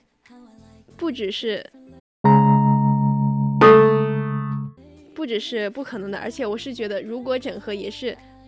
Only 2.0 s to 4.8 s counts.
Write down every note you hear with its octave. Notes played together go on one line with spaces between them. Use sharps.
C#3 G#3 A#5
A3 D#6